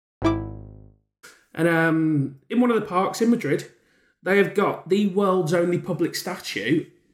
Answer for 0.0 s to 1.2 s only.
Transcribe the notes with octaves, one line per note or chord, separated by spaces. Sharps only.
G#1 G#2 E4 D6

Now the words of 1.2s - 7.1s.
And um, in one of the parks in Madrid, they have got the world's only public statue